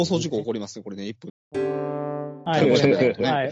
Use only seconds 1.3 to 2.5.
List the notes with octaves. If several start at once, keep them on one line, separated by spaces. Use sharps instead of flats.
D3 C4 C#4 G4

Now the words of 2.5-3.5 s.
はい、これね。ねはい。